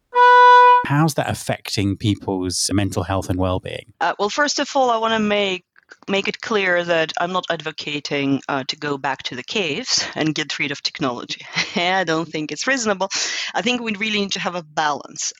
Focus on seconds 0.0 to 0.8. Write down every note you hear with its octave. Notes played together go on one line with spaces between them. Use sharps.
B4